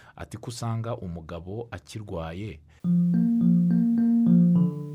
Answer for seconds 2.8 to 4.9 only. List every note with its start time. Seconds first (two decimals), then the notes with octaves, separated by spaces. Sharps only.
2.84 F3
3.14 A#3
3.41 F3
3.71 A#3
3.98 A#3
4.26 F3
4.56 D3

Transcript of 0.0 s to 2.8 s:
Ati ko usanga umugabo akirwaye